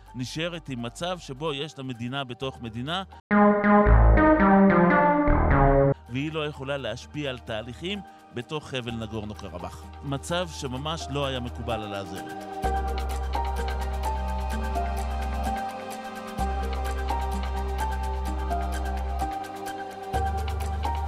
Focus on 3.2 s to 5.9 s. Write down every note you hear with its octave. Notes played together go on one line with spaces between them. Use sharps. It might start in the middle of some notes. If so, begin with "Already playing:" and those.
G#3
G#3
A1
D#4
G3
F3
D4
D#1
C#3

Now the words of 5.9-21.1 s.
והיא לא יכולה להשפיע על תהליכים בתוך חבל נגורנו קרבאח. מצב שממש לא היה מקובל על האזרים.